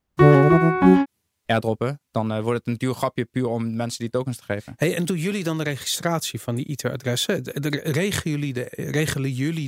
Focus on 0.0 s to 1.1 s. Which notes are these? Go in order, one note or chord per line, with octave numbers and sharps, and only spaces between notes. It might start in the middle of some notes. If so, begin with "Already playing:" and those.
D3 F#4
C#3
D3
E3 F#4
E3
F#3 C#4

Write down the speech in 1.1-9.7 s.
airdroppen, dan eh, wordt het een duur grapje puur om mensen die tokens te geven. Hey, en doen jullie dan de registratie van die de- Regelen jullie de, regelen jullie